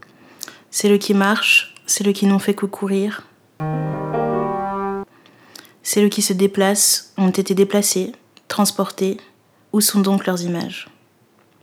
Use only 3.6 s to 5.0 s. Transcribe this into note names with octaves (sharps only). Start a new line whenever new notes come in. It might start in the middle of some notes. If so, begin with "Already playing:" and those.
Already playing: D#3
C4
G3
D#3
G3 A#3
F#4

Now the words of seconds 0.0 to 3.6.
C'est le qui marche, c'est le qui n'ont fait que